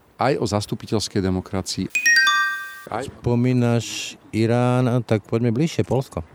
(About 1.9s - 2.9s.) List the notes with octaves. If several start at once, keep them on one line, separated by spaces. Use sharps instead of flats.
D#7
A#6
G6
D6